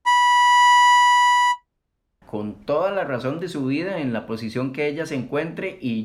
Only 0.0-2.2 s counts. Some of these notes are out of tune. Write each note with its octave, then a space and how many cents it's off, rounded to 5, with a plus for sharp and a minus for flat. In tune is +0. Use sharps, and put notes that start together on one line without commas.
B5 -15